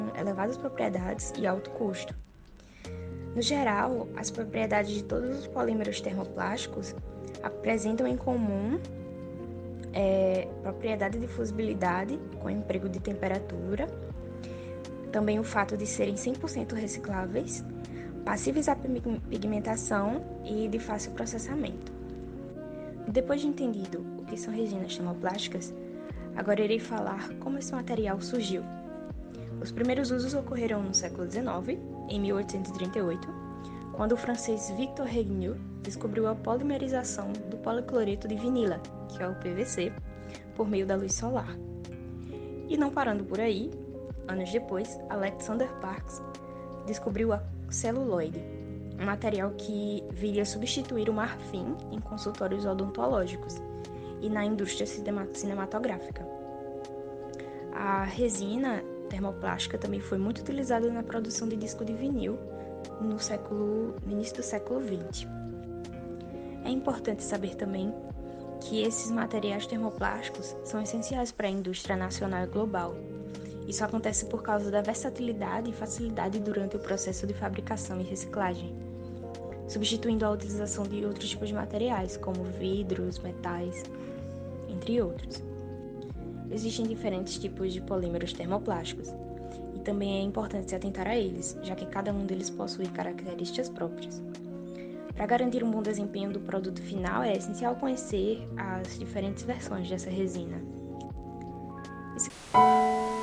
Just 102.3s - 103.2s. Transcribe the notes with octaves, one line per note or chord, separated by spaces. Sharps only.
A3 F#5 B5